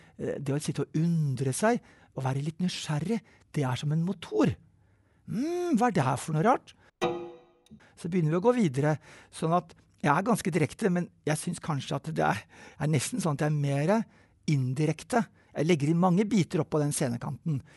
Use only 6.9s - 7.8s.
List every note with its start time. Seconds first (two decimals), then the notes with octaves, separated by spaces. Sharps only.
7.02 E3 B3 D4 E4 F4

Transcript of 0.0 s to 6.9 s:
eh, det å sitte og undre seg og være litt nysgjerrig, det er som en motor. mm, hva er det her for noe rart?